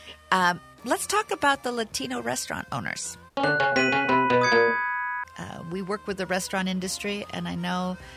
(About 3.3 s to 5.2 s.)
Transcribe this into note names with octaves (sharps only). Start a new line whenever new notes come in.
C#4
D3 D4 F#6
C#3 C#4
C3 C4 B6 D#7 F#7
C#3 C#4
C3 C4 B5
B2 B3
D#6 G#6 C#7
A#2 A#3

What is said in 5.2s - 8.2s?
Uh, we work with the restaurant industry, and I know